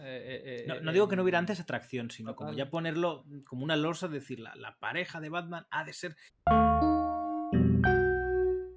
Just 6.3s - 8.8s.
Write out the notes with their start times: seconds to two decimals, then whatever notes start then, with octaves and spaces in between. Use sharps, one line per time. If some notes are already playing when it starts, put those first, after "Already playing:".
6.47 D#2 A3 F5 C#6
6.82 D#4
7.53 F2 B2 G3
7.84 B1 F#4 F#5 G6